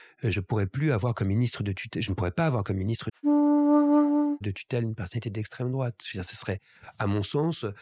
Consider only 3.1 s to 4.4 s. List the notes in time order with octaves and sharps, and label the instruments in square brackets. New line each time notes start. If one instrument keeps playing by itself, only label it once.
[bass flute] D4